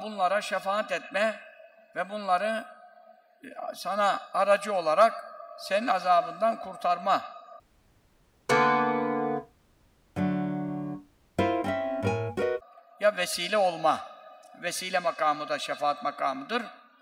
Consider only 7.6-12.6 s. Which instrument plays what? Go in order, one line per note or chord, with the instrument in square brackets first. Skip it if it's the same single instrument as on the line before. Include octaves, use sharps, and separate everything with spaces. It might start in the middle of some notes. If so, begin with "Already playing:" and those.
[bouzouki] D3 A#3 B3 B4
[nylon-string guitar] D3 F#3 A3
E4 F4 A#4 C5 F5
C4 C#4 E5
A2 A#4 G#5
F#4 A#4 B4 D#5